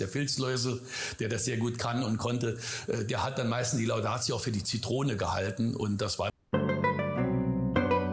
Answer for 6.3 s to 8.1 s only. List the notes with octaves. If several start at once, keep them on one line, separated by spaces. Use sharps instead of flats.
G2 D3 F#3 A3 C5
C5
B4
D5
C2 B2 F#3 C4
F#2 F#3 B3 D4 C5
B4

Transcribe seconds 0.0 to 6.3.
der Filzläuse, der das sehr gut kann und konnte, äh, der hat dann meistens die Laudatio auch für die Zitrone gehalten und das war